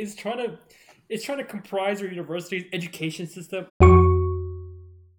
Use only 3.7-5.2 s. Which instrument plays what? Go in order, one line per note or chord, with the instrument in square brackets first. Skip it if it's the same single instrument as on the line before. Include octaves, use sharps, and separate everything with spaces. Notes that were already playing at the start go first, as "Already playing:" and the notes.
[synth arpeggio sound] F2 F#4 C#6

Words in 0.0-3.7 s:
It's trying to." It's trying to comprise our university's education system.